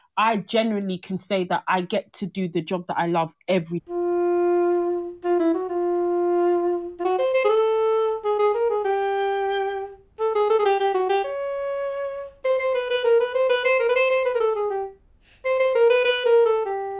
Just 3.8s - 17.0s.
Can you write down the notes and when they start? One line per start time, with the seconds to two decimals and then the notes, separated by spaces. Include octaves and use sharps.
3.89 F4
5.24 F4
5.39 E4
5.54 F#4
5.69 F4
6.99 F4
7.05 F#4
7.19 C5
7.34 C5
7.45 G#4
7.49 A4
8.24 G#4
8.39 G#4
8.54 A#4
8.70 G#4
8.85 G4
10.20 A4
10.35 G#4
10.50 A4
10.59 G#4
10.65 G4
10.80 G4
10.94 F#4
11.09 G4
11.24 C#5
12.45 C5
12.59 C5
12.74 B4
12.90 B4
13.04 A#4
13.20 B4
13.34 C5
13.49 B4
13.65 C5
13.79 A#4
13.89 B4
13.96 C5
14.10 C5
14.25 B4
14.35 A#4
14.40 A4
14.55 G#4
14.70 G4
15.45 C5
15.60 C5
15.75 A#4
15.90 B4
16.05 B4
16.26 A#4
16.45 A4
16.65 G4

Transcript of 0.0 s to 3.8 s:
I generally can say that I get to do the job that I love every